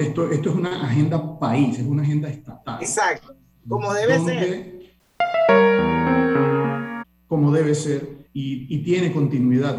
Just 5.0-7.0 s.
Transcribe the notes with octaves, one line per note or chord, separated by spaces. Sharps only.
F5
E5
G3 A#4 C#5
E2
C4
C#3
A#3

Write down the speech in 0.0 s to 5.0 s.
que esto, esto es una agenda país, es una agenda estatal. Exacto, como debe ser